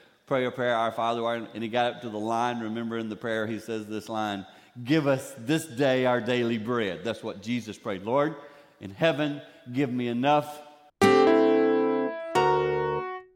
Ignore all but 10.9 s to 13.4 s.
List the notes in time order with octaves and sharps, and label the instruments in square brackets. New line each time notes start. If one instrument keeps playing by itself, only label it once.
[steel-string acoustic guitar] D3 A3 C4 [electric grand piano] G4
[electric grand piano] E4
[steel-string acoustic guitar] D2 A#4 A#5 [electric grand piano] F#4